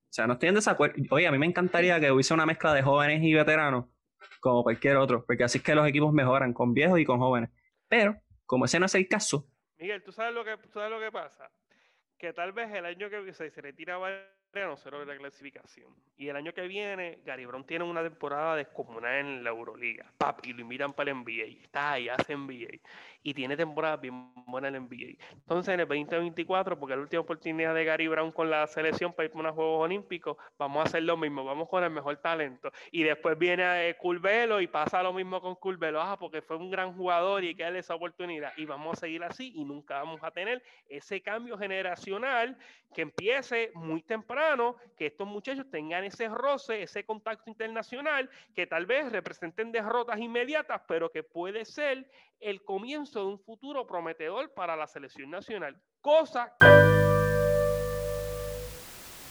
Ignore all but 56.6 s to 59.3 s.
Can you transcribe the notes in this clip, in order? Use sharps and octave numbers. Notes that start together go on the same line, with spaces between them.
G#1 B4 D5 G6